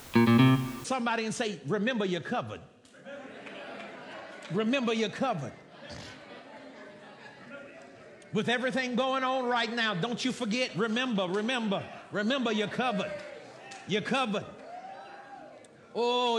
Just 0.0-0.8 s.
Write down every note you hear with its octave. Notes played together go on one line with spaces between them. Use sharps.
A#2
A#2
C3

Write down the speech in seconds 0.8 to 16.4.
somebody and say, Remember you're covered? Remember you're covered. With everything going on right now, don't you forget, remember, remember, remember you're covered. You're covered. Oh,